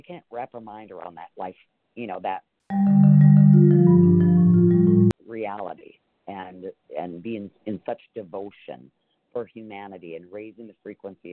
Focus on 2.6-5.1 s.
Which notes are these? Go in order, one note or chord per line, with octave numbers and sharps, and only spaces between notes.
G3
D3
D3
G3
D3
F4
F3
G2
D4
F3
A2
F4
G3
A2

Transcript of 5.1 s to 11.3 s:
reality and and being in such devotion for humanity and raising the frequency